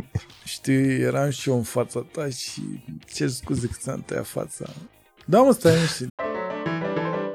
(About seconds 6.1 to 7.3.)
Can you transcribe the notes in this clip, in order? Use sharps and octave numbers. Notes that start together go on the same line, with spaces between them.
A3 D4 C5 E5
F#3
A3 D4
E3
G3 D4 B4
E3 A4
C5
G3 D4 B4